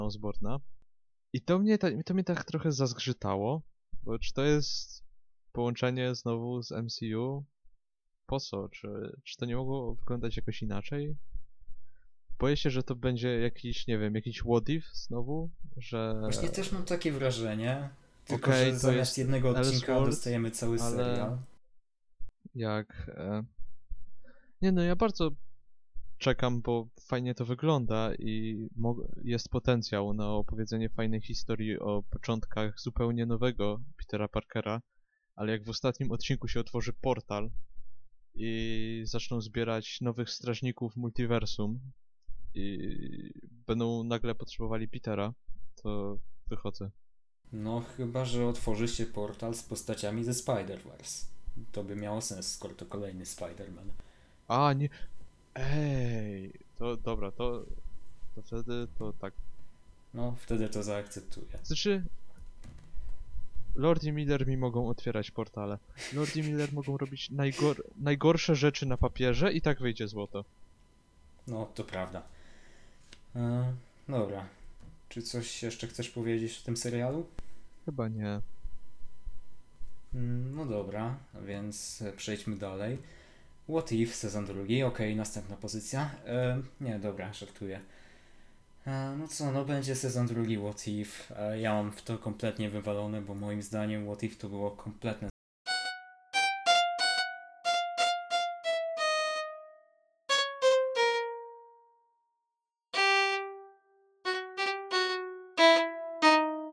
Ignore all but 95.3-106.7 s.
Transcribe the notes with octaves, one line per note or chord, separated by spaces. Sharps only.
F#5
G5
F5
F#5
F5
F5
F5
E5
D#5
C#5
C5
A#4
G4
F#4
G4
F#4
E4
D#4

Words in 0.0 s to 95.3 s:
Osborna. I to mnie, to mnie tak trochę zazgrzytało, bo czy to jest połączenie znowu z MCU? Po co? Czy, czy to nie mogło wyglądać jakoś inaczej? Boję się, że to będzie jakiś, nie wiem, jakiś what if znowu, że... Właśnie też mam takie wrażenie, tylko Okej, że to zamiast jest jednego odcinka Elseworlds, dostajemy cały ale- serial. jak... E... Nie no, ja bardzo czekam, bo fajnie to wygląda i jest potencjał na opowiedzenie fajnej historii o początkach zupełnie nowego Petera Parkera, ale jak w ostatnim odcinku się otworzy portal i zaczną zbierać nowych strażników multiversum i będą nagle potrzebowali Petera, to wychodzę. No chyba, że otworzy się portal z postaciami ze Spider-Verse. To by miało sens, skoro to kolejny Spider-Man. A, nie... Ej, to dobra, to, to wtedy to tak. No, wtedy to zaakceptuję. Znaczy, Lord i Miller mi mogą otwierać portale. Lord i Miller mogą robić najgor najgorsze rzeczy na papierze i tak wyjdzie złoto. No, to prawda. E, dobra. Czy coś jeszcze chcesz powiedzieć o tym serialu? Chyba nie. Mm, No dobra, więc e, przejdźmy dalej. What If, sezon drugi, okej, następna pozycja. E, nie, dobra, żartuję. E, no co, no będzie sezon drugi What If. E, ja mam w to kompletnie wywalone, bo moim zdaniem What If to było kompletne